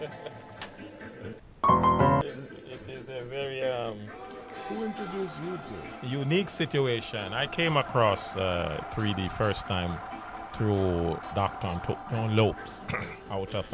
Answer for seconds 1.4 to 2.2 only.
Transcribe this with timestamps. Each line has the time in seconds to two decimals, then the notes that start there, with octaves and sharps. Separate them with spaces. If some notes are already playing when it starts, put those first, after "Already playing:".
1.64 C#6
1.68 E1 C6
1.83 C6
1.99 C#3 B5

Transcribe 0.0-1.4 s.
it? It